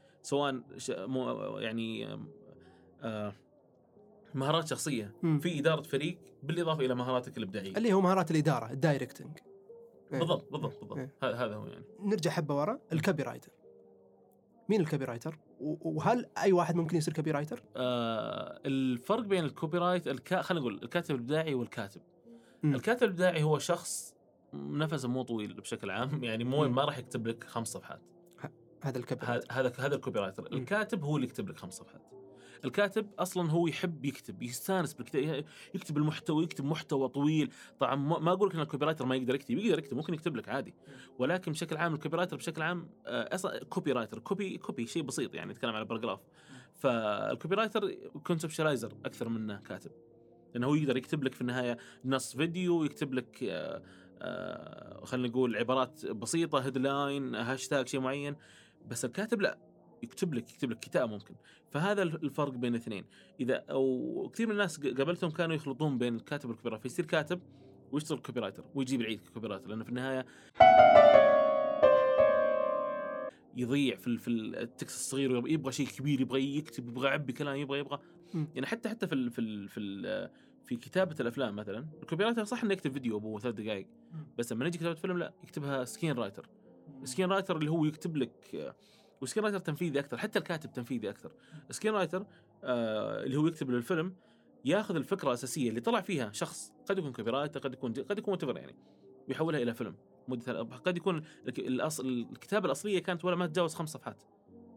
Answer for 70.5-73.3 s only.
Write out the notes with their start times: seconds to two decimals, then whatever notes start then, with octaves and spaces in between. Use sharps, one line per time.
70.60 E5 F#5
70.78 D#5 F5
70.95 D5 E5
71.14 C#5 D#5
71.83 C5 D5
72.18 C#5 D#5